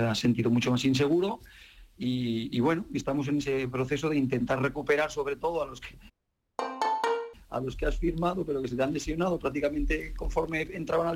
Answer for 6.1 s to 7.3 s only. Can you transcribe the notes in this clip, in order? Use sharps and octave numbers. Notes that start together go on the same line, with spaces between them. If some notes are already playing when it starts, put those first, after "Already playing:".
C4
A4
A#4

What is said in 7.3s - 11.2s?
a los que has firmado, pero que se te han lesionado prácticamente conforme entraban al